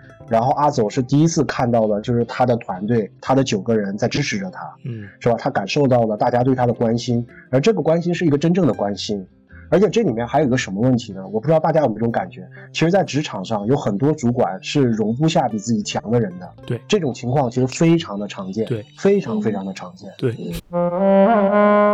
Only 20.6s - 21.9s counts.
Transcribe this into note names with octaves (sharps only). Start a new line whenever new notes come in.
F3
F3
G3
A#3
G#3
G3
G#3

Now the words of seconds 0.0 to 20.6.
然后阿走是第一次看到了，就是他的团队，他的九个人在支持着他，嗯，是吧？他感受到了大家对他的关心，而这个关心是一个真正的关心。而且这里面还有一个什么问题呢？我不知道大家有没有这种感觉？其实，在职场上有很多主管是容不下比自己强的人的，对这种情况其实非常的常见，对，非常非常的常见，对，